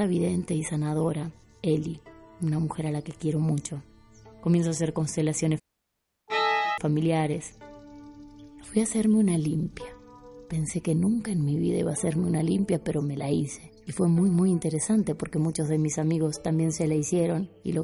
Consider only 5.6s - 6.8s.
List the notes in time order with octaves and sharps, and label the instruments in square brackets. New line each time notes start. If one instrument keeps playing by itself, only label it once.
[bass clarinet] A4 [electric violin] D#5 E5 [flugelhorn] G#5